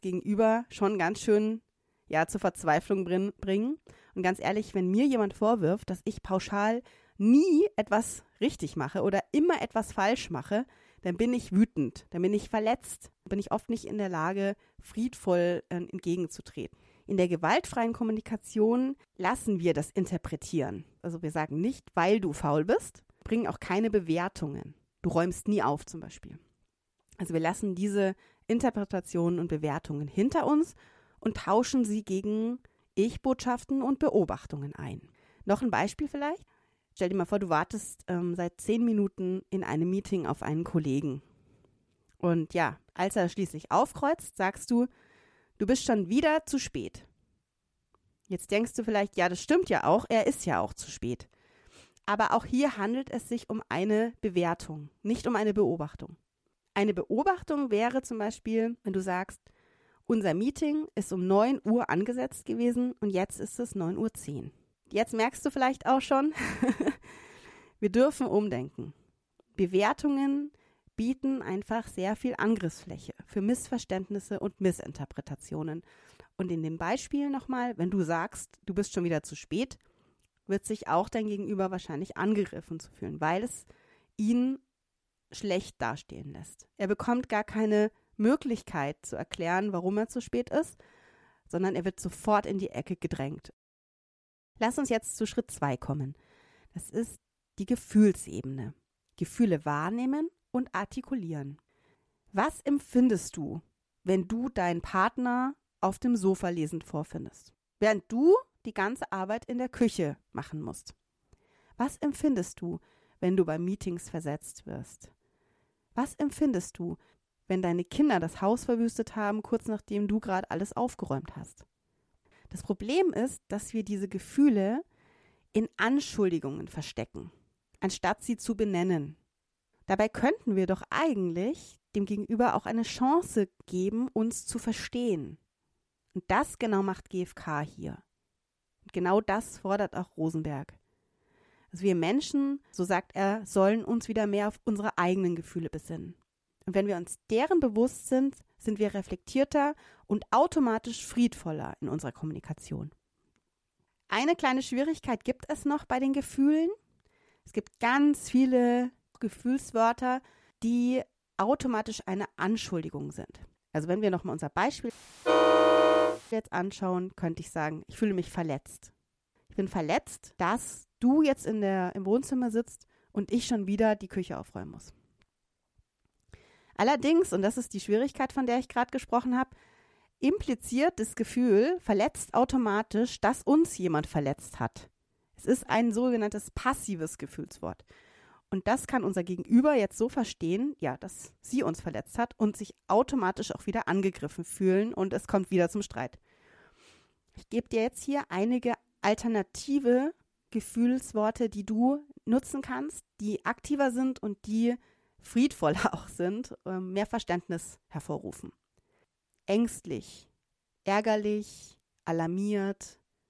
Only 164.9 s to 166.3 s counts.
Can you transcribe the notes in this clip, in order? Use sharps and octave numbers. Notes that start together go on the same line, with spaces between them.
A2 D#4 F4 B4 D#5